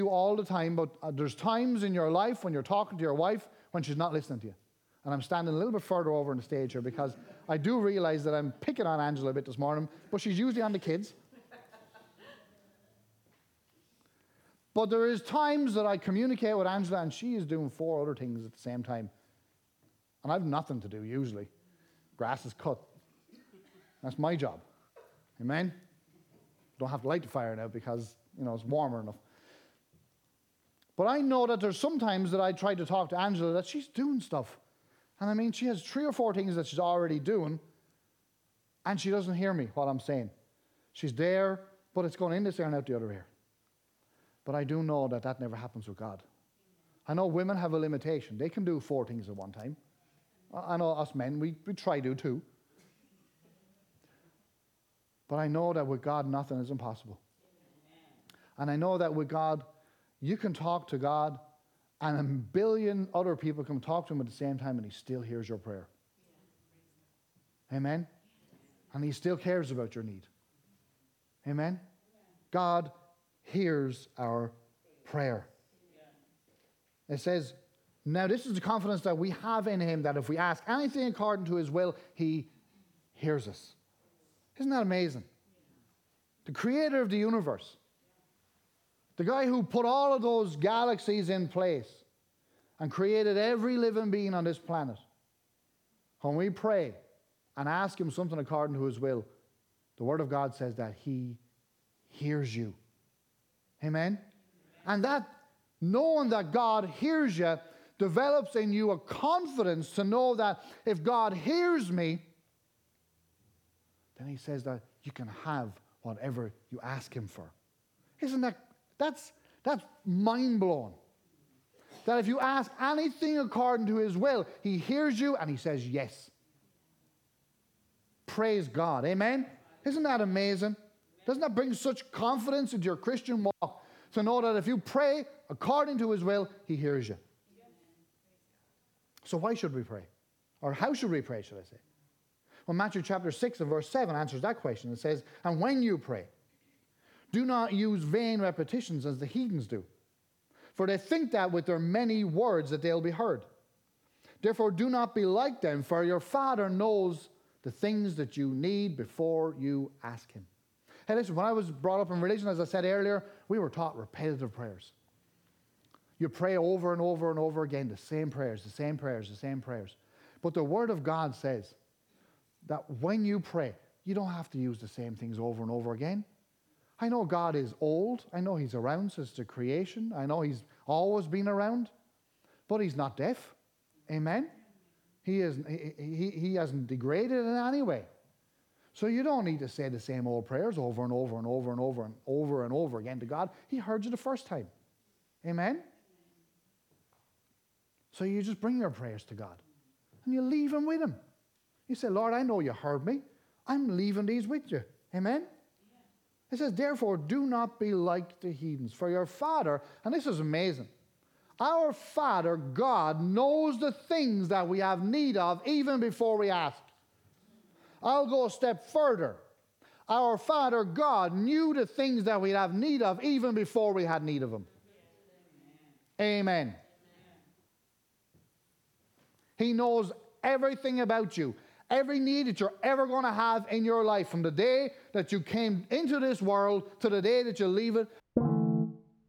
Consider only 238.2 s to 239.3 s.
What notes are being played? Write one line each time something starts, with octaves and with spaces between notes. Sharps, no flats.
D3 E3 A3 A#3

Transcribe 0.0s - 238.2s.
you all the time, but uh, there's times in your life when you're talking to your wife when she's not listening to you. And I'm standing a little bit further over on the stage here because I do realize that I'm picking on Angela a bit this morning, but she's usually on the kids. but there is times that I communicate with Angela and she is doing four other things at the same time. And I've nothing to do usually. Grass is cut. That's my job. Amen? Don't have to light the fire now because, you know, it's warmer enough. But I know that there's sometimes that I try to talk to Angela that she's doing stuff. And I mean, she has three or four things that she's already doing, and she doesn't hear me what I'm saying. She's there, but it's going in this ear and out the other ear. But I do know that that never happens with God. I know women have a limitation. They can do four things at one time. I know us men, we, we try to do too. But I know that with God, nothing is impossible. And I know that with God, you can talk to God, and a billion other people can talk to Him at the same time, and He still hears your prayer. Amen? And He still cares about your need. Amen? God hears our prayer. It says, now, this is the confidence that we have in Him that if we ask anything according to His will, He hears us. Isn't that amazing? The creator of the universe, the guy who put all of those galaxies in place and created every living being on this planet, when we pray and ask Him something according to His will, the Word of God says that He hears you. Amen? And that, knowing that God hears you, develops in you a confidence to know that if God hears me, then he says that you can have whatever you ask him for. Isn't that that's that's mind blowing? That if you ask anything according to his will, he hears you and he says yes. Praise God. Amen. Isn't that amazing? Doesn't that bring such confidence into your Christian walk to know that if you pray according to his will, he hears you? So, why should we pray? Or how should we pray, should I say? Well, Matthew chapter 6 and verse 7 answers that question. It says, And when you pray, do not use vain repetitions as the heathens do, for they think that with their many words that they'll be heard. Therefore, do not be like them, for your Father knows the things that you need before you ask Him. Hey, listen, when I was brought up in religion, as I said earlier, we were taught repetitive prayers. You pray over and over and over again the same prayers, the same prayers, the same prayers. But the Word of God says that when you pray, you don't have to use the same things over and over again. I know God is old. I know He's around since the creation. I know He's always been around, but He's not deaf. Amen? He, is, he, he, hasn't degraded in any way. So you don't need to say the same old prayers over and over and over and over and over and over again to God. He heard you the first time. Amen? So you just bring your prayers to God and you leave them with Him. You say, Lord, I know you heard me. I'm leaving these with you. Amen? It says, therefore, do not be like the heathens, for your Father, and this is amazing. Our Father, God, knows the things that we have need of even before we ask. I'll go a step further. Our Father, God, knew the things that we have need of even before we had need of them. Amen. Amen. He knows everything about you, every need that you're ever going to have in your life from the day that you came into this world to the day that you leave it.